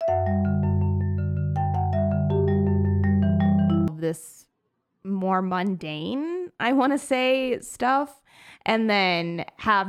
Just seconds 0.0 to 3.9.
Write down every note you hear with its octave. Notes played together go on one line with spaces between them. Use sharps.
E5
F#2 F#5
G3
D3
F#2
F#2
F#2
D3
D3
F#2 G5
F#2 F#5
G3 E5
D3
F#2 G4
G3
F#2
F#2
G3
E3
G3
E3
E4